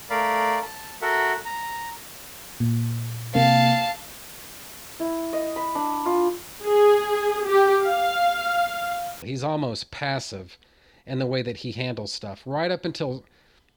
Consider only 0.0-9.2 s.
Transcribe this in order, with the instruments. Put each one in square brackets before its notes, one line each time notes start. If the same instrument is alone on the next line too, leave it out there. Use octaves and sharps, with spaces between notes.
[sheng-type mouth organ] A3 A#4 D5 F5 B5
A5
F#4 A4 A#4 E5 F#5
A#5
[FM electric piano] A#2
[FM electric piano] C3 A#3 [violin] F5 A5
[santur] E4
D#5
B5
D4
F4
[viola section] G#4
G4
F5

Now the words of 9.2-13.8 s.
He's almost passive in the way that he handles stuff, right up until